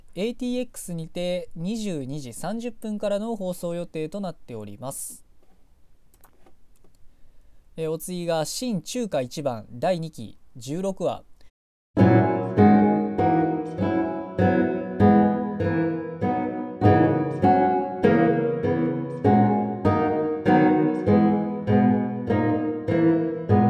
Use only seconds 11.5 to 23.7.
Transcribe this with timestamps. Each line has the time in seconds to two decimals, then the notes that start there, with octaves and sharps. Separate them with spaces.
11.97 A#2 F#3 C#4 E4
12.57 D#3 G#3 C#4 F#4
13.18 E3 A#3 D#4 F#4
13.78 F#3 C#4 E4
14.39 F#3 B3 E4
15.00 E3 G#3 B3
15.60 E3 A#3 E4
16.21 F#3 B3 D#4
16.81 C#3 E3 A#3 D#4 F#4
17.42 F#3 C#4 F#4
18.03 C#3 E3 A#3
18.63 C#3 E3 B3
19.24 A#2 G#3 C#4 F#4
19.85 D#3 A#3 D#4 F#4
20.46 D#3 F#3 B3 F#4
21.07 E3 G#3 B3
21.67 B2 G#3 B3
22.27 A#2 A#3 D#4
22.88 E3 A#3 E4
23.49 A#2 G#3 B3